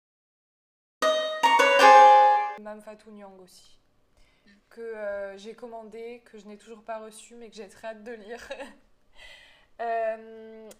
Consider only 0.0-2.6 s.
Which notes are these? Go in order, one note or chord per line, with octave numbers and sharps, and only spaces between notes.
D#5
A#5 C#6
B4 C#5
G#4 C5 D5 G5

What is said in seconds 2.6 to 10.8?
Mam Fatou Nyang aussi, que euh, j'ai commandé, que je n'ai toujours pas reçu, mais que j'ai très hâte de lire. Euh,